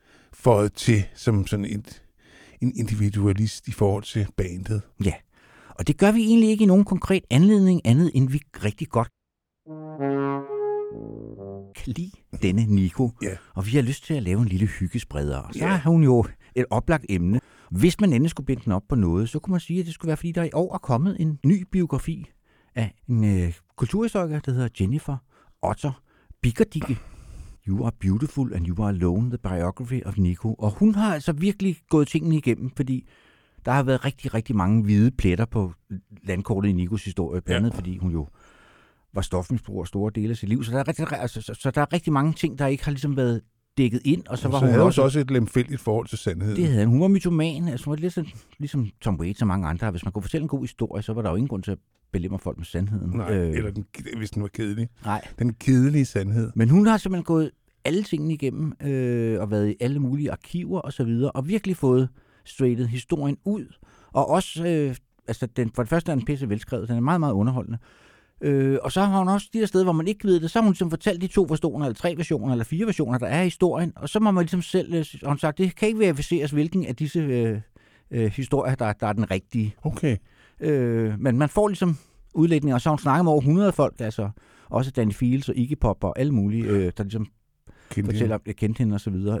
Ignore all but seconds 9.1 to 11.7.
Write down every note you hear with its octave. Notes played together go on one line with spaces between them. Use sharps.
D#3
C#3
G#4
A1
G2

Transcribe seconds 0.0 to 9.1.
fået til som sådan et, en individualist i forhold til bandet. Ja, og det gør vi egentlig ikke i nogen konkret anledning andet, end vi rigtig godt